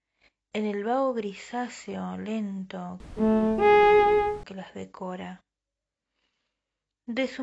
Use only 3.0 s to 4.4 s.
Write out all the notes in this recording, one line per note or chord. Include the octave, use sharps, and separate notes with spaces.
A3
G#4